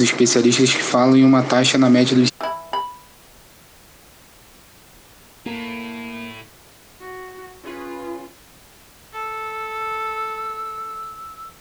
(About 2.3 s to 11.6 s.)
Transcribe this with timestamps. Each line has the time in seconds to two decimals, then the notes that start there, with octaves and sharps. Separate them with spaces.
2.41 E3 E4
2.73 B5
5.46 A2 A#3
7.01 F#4
7.63 C#4 F4 G#4 B4
9.13 A4 E6